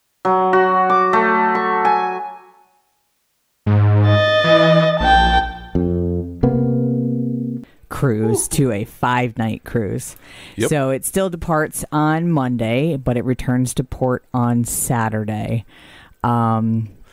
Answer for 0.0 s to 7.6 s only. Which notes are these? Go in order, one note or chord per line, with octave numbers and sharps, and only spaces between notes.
F#3
F#4
D6
A3
C#6
G#5
G#2
D#5 A6
E3
A#1 G5 A5
F2
C3 A#3 B3